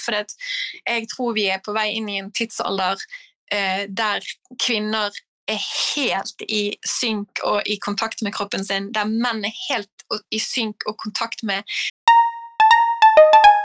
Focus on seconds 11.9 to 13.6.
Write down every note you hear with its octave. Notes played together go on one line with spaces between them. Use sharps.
A#5
A5
A#5
A5
D#5
A5
G#5